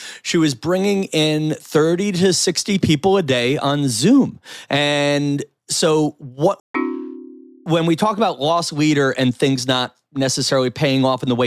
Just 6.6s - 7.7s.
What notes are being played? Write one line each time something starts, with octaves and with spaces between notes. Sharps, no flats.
C4 D4 E4 F#4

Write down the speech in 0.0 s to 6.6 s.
She was bringing in thirty to sixty people a day on Zoom, and so what